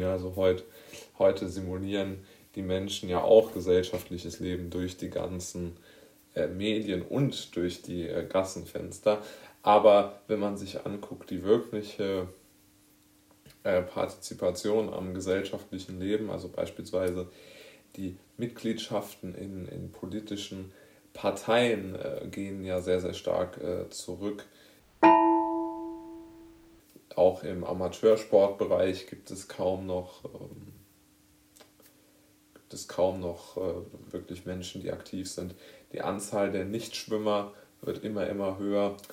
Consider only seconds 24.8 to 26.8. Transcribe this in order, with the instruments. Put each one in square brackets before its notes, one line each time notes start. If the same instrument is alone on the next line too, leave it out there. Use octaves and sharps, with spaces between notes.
[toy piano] E4 E5 A5 B5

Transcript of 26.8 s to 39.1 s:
auch im Amateursportbereich gibt es kaum noch, ähm, gibt es kaum noch äh, wirklich Menschen, die aktiv sind. Die Anzahl der Nichtschwimmer wird immer, immer höher.